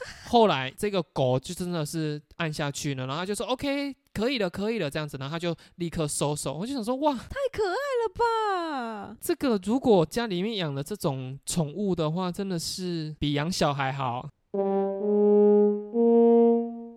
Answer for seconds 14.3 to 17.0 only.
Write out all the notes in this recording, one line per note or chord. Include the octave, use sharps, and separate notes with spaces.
G3
G#3
A#3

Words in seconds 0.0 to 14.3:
后来这个狗就真的是按下去了，然后他就说 OK。可以了，可以了，这样子，然后他就立刻收手。我就想说，哇，太可爱了吧！这个如果家里面养了这种宠物的话，真的是比养小孩好。